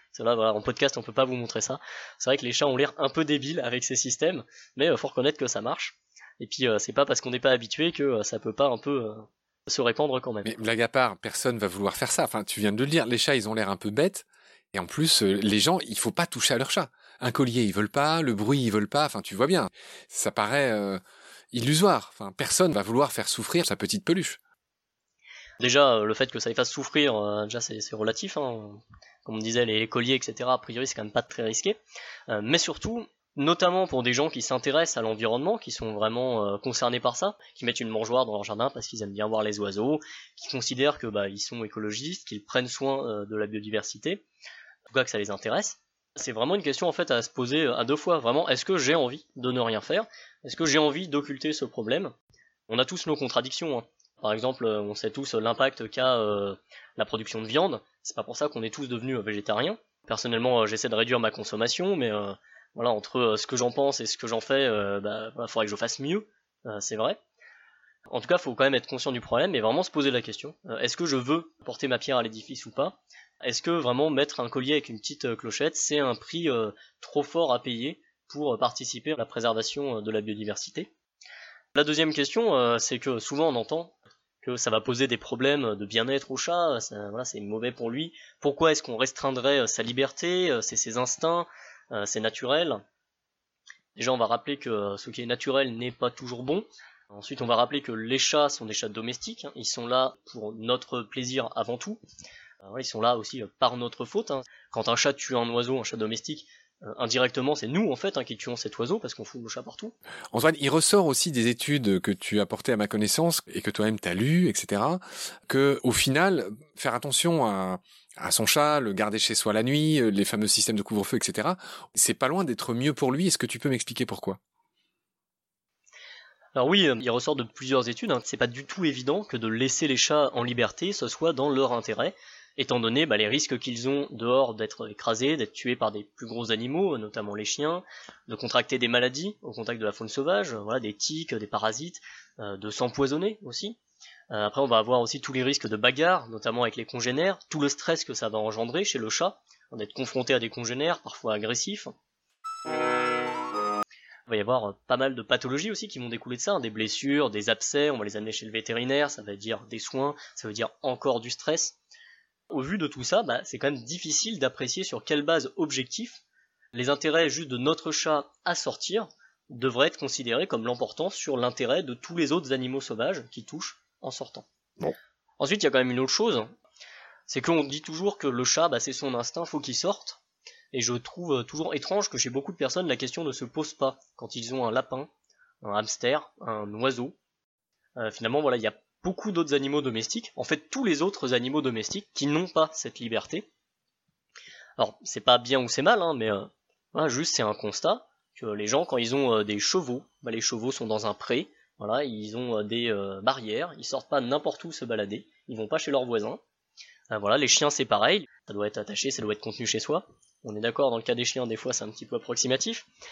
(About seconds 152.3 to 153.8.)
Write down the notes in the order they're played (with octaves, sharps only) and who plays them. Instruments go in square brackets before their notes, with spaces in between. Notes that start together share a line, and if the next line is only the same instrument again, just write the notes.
[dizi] E6
[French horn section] B2 D#3
[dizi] A5
B5
C#6
[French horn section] G#2 [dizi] D#6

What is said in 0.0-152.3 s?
C'est là, voilà, en podcast on peut pas vous montrer ça. C'est vrai que les chats ont l'air un peu débiles avec ces systèmes, mais il faut reconnaître que ça marche. Et puis euh, c'est pas parce qu'on n'est pas habitué que euh, ça peut pas un peu euh, se répandre quand même. Mais blague à part, personne va vouloir faire ça. Enfin, tu viens de le dire, les chats, ils ont l'air un peu bêtes. Et en plus, les gens, il faut pas toucher à leur chat. Un collier, ils veulent pas. Le bruit, ils veulent pas. Enfin, tu vois bien. Ça paraît illusoire. Enfin, personne va vouloir faire souffrir sa petite peluche. Déjà, le fait que ça les fasse souffrir, déjà c'est relatif. Hein. Comme on disait, les colliers, etc. A priori, c'est quand même pas très risqué. mais surtout, notamment pour des gens qui s'intéressent à l'environnement, qui sont vraiment euh, concernés par ça, qui mettent une mangeoire dans leur jardin parce qu'ils aiment bien voir les oiseaux, qui considèrent que bah, ils sont écologistes, qu'ils prennent soin euh, de la biodiversité, en tout cas que ça les intéresse. C'est vraiment une question en fait à se poser à deux fois. Vraiment, est-ce que j'ai envie de ne rien faire? Est-ce que j'ai envie d'occulter ce problème? On a tous nos contradictions. Hein. Par exemple, on sait tous l'impact qu'a la production de viande. C'est pas pour ça qu'on est tous devenus végétariens. Personnellement, j'essaie de réduire ma consommation, mais voilà, entre euh, ce que j'en pense et ce que j'en fais, euh, bah, faudrait que je fasse mieux, euh, c'est vrai. En tout cas, il faut quand même être conscient du problème et vraiment se poser la question est-ce que je veux porter ma pierre à l'édifice ou pas? Est-ce que vraiment mettre un collier avec une petite clochette, c'est un prix trop fort à payer pour participer à la préservation de la biodiversité? La deuxième question, c'est que souvent on entend que ça va poser des problèmes de bien-être au chat, voilà, c'est mauvais pour lui. Pourquoi est-ce qu'on restreindrait sa liberté, c'est ses instincts, euh, c'est naturel? Déjà, on va rappeler que euh, ce qui est naturel n'est pas toujours bon. Ensuite, on va rappeler que les chats sont des chats domestiques. Hein. Ils sont là pour notre plaisir avant tout. ils sont là aussi euh, par notre faute. Hein. Quand un chat tue un oiseau, un chat domestique, indirectement, c'est nous en fait hein, qui tuons cet oiseau parce qu'on fout le chat partout. Antoine, il ressort aussi des études que tu as portées à ma connaissance et que toi-même t'as lu, etc. Que au final, faire attention à, à son chat, le garder chez soi la nuit, euh, les fameux systèmes de couvre-feu, etc. C'est pas loin d'être mieux pour lui. Est-ce que tu peux m'expliquer pourquoi? Alors oui, euh, il ressort de plusieurs études, hein. c'est pas du tout évident que de laisser les chats en liberté, ce soit dans leur intérêt, étant donné bah, les risques qu'ils ont dehors d'être écrasés, d'être tués par des plus gros animaux, notamment les chiens, de contracter des maladies au contact de la faune sauvage, voilà, des tiques, des parasites, euh, de s'empoisonner aussi. Euh, après, on va avoir aussi tous les risques de bagarre, notamment avec les congénères, tout le stress que ça va engendrer chez le chat, d'être confronté à des congénères, parfois agressifs.